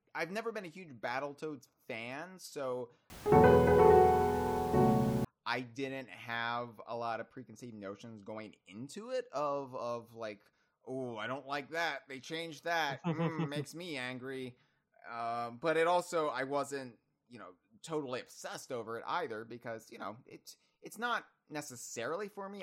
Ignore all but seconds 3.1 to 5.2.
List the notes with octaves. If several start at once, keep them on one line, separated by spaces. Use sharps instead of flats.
G#4
E1 E2 B2 F#3 F#4 A4
G#4 B4
G#4 B4
F#4 A4
G#4
F#4
C#2 B2 F#3 A3 F#4